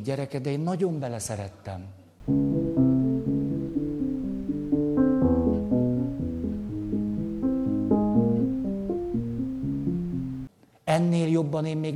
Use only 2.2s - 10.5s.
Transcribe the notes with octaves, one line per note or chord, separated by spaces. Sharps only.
C#2
E3
C3
A3
C#2
E3
D3
C4
G3
D3
D3
C4
E2
G#3
B2
C#4
E2
G#3
G#2
G#3
E3
C4
G#2
G#3
A#2
C4
G3
F4
A#2
C4
C#2
F3
C3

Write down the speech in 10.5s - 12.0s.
Ennél jobban én még